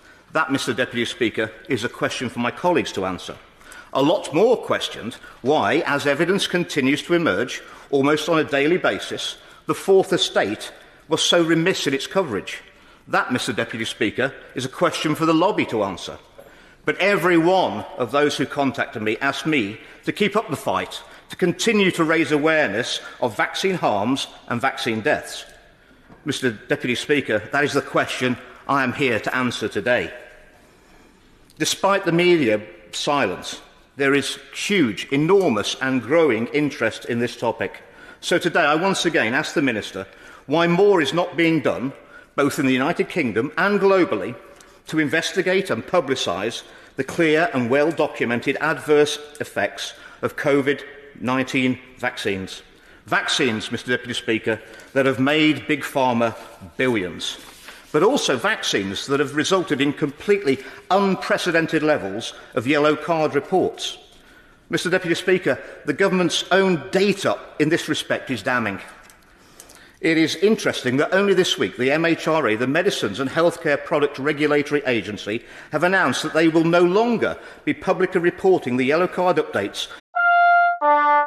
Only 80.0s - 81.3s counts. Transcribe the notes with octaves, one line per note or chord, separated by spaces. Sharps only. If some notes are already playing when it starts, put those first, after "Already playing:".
F5
D4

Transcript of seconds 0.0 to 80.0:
That, Mr Deputy Speaker, is a question for my colleagues to answer. A lot more questioned why, as evidence continues to emerge almost on a daily basis, the Fourth Estate was so remiss in its coverage. That, Mr Deputy Speaker, is a question for the lobby to answer. But every one of those who contacted me asked me to keep up the fight, to continue to raise awareness of vaccine harms and vaccine deaths. Mr Deputy Speaker, that is the question I am here to answer today. Despite the media silence, there is huge, enormous and growing interest in this topic. So today I once again ask the Minister why more is not being done, both in the United Kingdom and globally, to investigate and publicise the clear and well-documented adverse effects of COVID-19 vaccines. Vaccines, Mr Deputy Speaker, that have made Big Pharma billions, but also vaccines that have resulted in completely unprecedented levels of yellow card reports. Mr Deputy Speaker, the government's own data in this respect is damning. It is interesting that only this week the MHRA, the Medicines and Healthcare Product Regulatory Agency, have announced that they will no longer be publicly reporting the yellow card updates